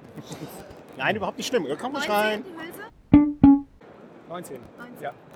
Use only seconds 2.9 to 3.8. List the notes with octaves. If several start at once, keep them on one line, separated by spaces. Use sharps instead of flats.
D4
C#4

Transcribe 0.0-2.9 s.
Nein, überhaupt nicht schlimm. Komm ruhig rein.